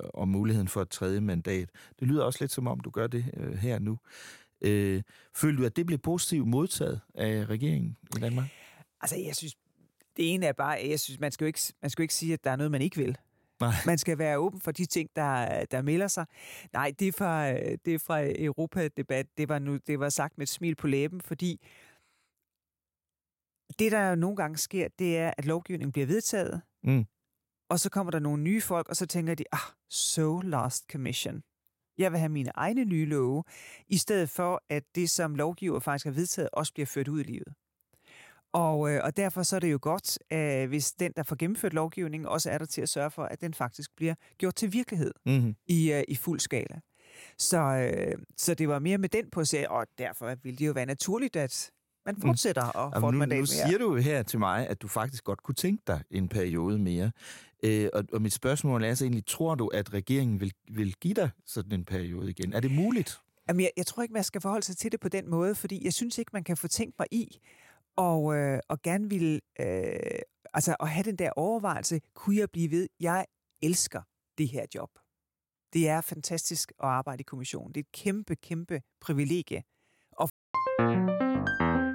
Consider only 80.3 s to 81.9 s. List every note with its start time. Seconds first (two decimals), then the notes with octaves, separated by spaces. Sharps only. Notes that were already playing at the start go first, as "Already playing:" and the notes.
80.54 C6
80.67 C5
80.79 A#2
80.94 F#3
81.08 D5
81.20 C4
81.35 G1
81.47 G6
81.60 E2
81.75 C4